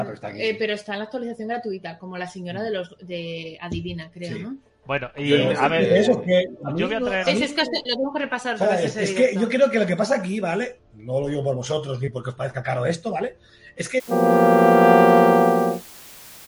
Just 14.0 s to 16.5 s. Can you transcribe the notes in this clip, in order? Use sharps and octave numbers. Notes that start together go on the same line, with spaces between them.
F3 F#3 A#3 B3 G4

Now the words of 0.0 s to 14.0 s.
pero está aquí. eh, pero está en la actualización gratuita, como la señora de los de Adivina, creo, Sí. ¿no? Bueno, y Yo- a ver, Eso es que a yo voy a traer- es que lo tengo que repasar. es, que yo creo que lo que pasa aquí, ¿vale? No lo digo por vosotros ni porque os parezca caro esto, ¿vale? Es que